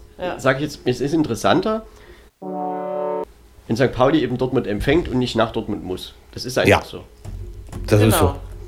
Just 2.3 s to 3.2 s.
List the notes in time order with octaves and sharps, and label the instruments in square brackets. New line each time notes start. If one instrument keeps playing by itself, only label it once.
[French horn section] D3 F#3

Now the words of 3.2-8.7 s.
wenn St. Pauli eben Dortmund empfängt und nicht nach Dortmund muss. Das ist einfach Ja. so. Das ist Genau.